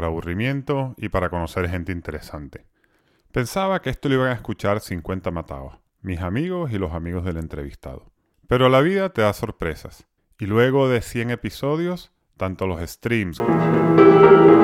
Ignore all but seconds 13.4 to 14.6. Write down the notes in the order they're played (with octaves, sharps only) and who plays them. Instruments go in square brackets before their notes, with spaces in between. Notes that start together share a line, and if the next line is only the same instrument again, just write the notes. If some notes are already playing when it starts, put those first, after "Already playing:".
Already playing: [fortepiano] A#2 G#4
E3
E3
E3 E4 G4
E3 G4 A#4
A#2 G#4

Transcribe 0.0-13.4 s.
aburrimiento y para conocer gente interesante. Pensaba que esto lo iban a escuchar 50 matados, mis amigos y los amigos del entrevistado. Pero la vida te da sorpresas, y luego de 100 episodios, tanto los streams